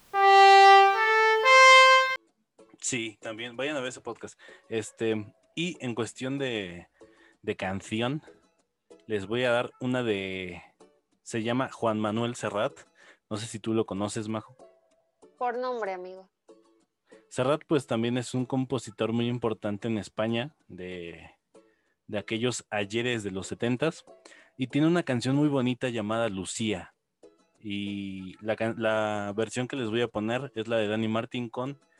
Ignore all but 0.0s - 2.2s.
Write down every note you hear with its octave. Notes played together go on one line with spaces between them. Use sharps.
G4
A4
C5